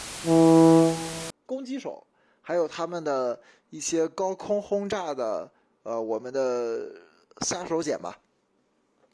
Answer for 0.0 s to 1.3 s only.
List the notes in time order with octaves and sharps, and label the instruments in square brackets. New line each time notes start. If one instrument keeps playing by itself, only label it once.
[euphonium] E3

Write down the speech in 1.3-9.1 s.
攻击手，还有他们的一些高空轰炸的，呃，我们的杀手锏吧。